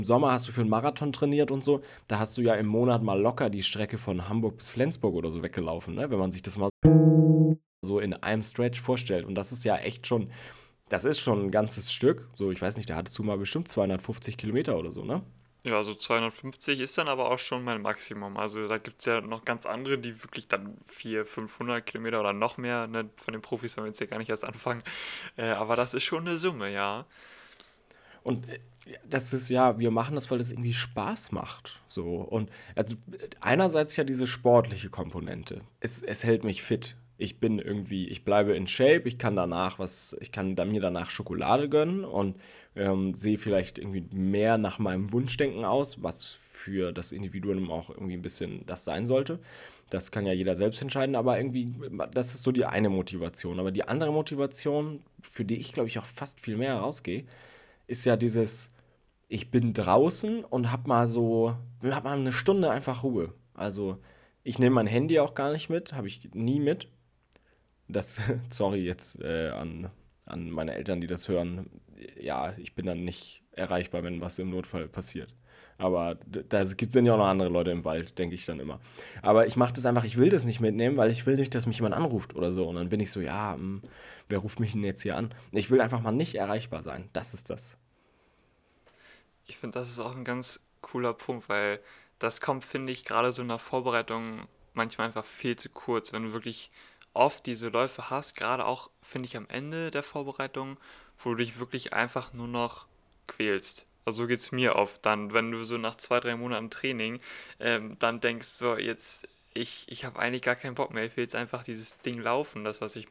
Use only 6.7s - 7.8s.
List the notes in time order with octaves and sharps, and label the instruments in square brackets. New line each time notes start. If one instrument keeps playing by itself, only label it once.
[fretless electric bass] D#3 E3